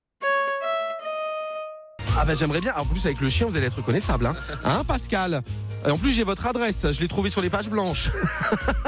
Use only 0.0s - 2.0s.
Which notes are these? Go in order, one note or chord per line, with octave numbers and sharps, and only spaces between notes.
C#5
E5
D#5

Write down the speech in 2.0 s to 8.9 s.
Ah bah j'aimerais bien. En plus avec le chien, vous allez être reconnaissable, hein, hein Pascal? Et En plus j'ai votre adresse, je l'ai trouvé sur les pages blanches.